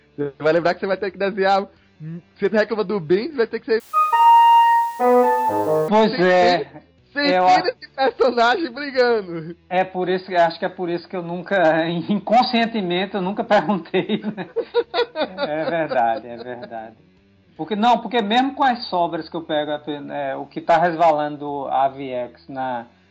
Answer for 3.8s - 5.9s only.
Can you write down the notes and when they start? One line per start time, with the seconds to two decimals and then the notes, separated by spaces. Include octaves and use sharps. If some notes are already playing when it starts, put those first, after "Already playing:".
3.93 D#6
4.13 A#5
5.00 B3
5.22 A5
5.49 G#2
5.66 D#3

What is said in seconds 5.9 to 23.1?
Pois é. Centenas de personagens brigando. É por isso, acho que é por isso que eu nunca, inconscientemente, eu nunca perguntei. Né? é verdade, é verdade. Porque não, porque mesmo com as sobras que eu pego, é, o que está resvalando a AVX na